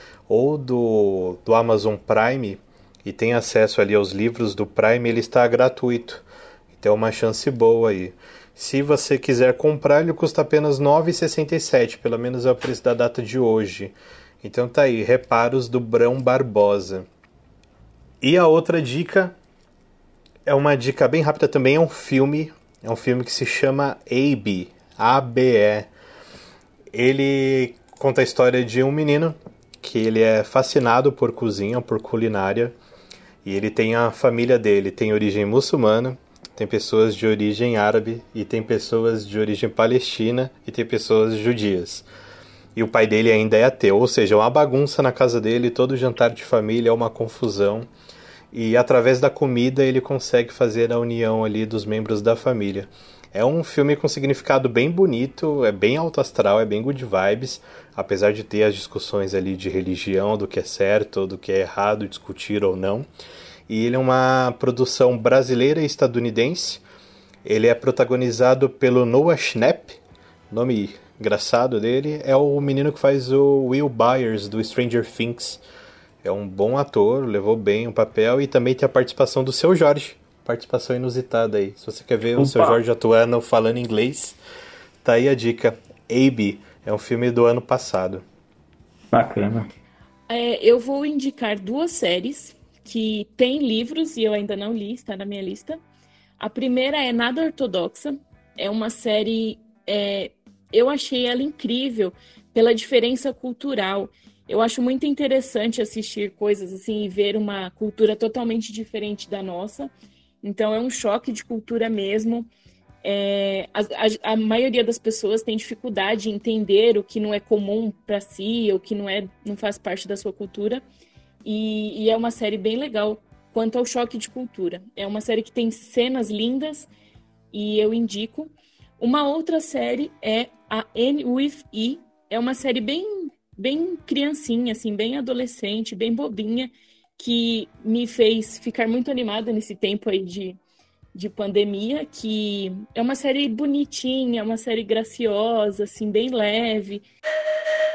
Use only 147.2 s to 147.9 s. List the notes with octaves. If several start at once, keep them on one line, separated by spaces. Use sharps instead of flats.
D#5
D#5
D#5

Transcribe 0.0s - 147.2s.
ou do, do Amazon Prime e tem acesso ali aos livros do Prime, ele está gratuito. Então, é uma chance boa aí. Se você quiser comprar, ele custa apenas R$ 9,67, pelo menos é o preço da data de hoje. Então tá aí, Reparos do Brão Barbosa. E a outra dica é uma dica bem rápida também, é um filme, é um filme que se chama Abe, ABE. Ele conta a história de um menino que ele é fascinado por cozinha, por culinária, e ele tem a família dele, tem origem muçulmana, tem pessoas de origem árabe e tem pessoas de origem palestina e tem pessoas judias. E o pai dele ainda é ateu, ou seja, é uma bagunça na casa dele, todo jantar de família é uma confusão. E através da comida ele consegue fazer a união ali dos membros da família. É um filme com significado bem bonito, é bem alto astral, é bem good vibes, apesar de ter as discussões ali de religião, do que é certo, do que é errado discutir ou não. E ele é uma produção brasileira e estadunidense. Ele é protagonizado pelo Noah Schnapp, nome engraçado dele, é o menino que faz o Will Byers do Stranger Things. É um bom ator, levou bem o papel e também tem a participação do seu Jorge, participação inusitada aí. Se você quer ver Opa. o seu Jorge atuando falando inglês, tá aí a dica. Abe é um filme do ano passado. Bacana. É, eu vou indicar duas séries que têm livros e eu ainda não li, está na minha lista. A primeira é Nada Ortodoxa. É uma série. É, eu achei ela incrível pela diferença cultural. Eu acho muito interessante assistir coisas assim e ver uma cultura totalmente diferente da nossa. Então é um choque de cultura mesmo. É, a, a, a, maioria das pessoas tem dificuldade em entender o que não é comum para si, o que não é, não faz parte da sua cultura. E, e, é uma série bem legal quanto ao choque de cultura. É uma série que tem cenas lindas e eu indico. Uma outra série é a N with E. É uma série bem, bem criancinha, assim, bem adolescente, bem bobinha que me fez ficar muito animada nesse tempo aí de, de pandemia, que é uma série bonitinha, uma série graciosa, assim, bem leve.